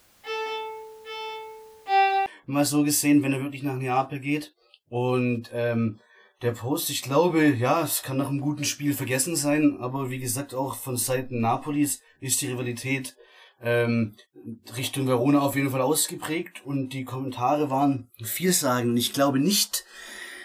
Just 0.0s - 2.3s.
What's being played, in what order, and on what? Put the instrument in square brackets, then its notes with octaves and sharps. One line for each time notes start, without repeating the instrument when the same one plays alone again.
[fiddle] A4
A4
G4